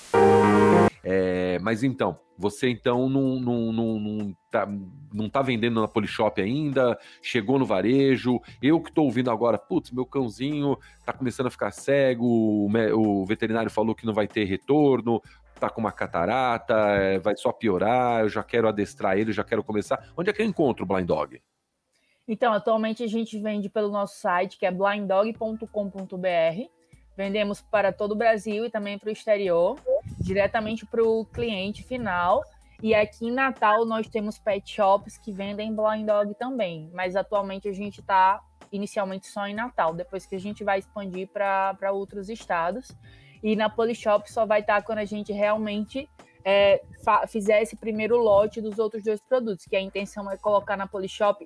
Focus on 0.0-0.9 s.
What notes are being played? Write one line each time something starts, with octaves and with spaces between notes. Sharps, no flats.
G#2 G4 A#4
G#2
F3